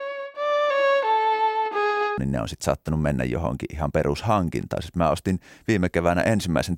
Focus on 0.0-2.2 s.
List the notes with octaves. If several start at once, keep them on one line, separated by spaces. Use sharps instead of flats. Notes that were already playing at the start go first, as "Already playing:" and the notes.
Already playing: C#5
D5
C#5
A4
G#4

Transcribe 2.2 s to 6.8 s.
niin ne on sitten saattanut mennä johonkin ihan perushankintaan. Siis mä ostin viime keväänä ensimmäisen